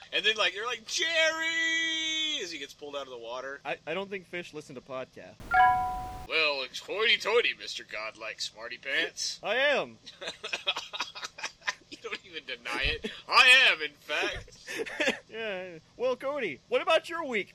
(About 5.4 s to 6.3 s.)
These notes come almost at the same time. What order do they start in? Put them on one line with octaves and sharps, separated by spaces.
F6 F#5 G#6 B5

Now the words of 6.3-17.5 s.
Well, it's hoity-toity, Mister Godlike Smarty Pants. I am. you don't even deny it. I am, in fact. yeah. Well, Cody, what about your week?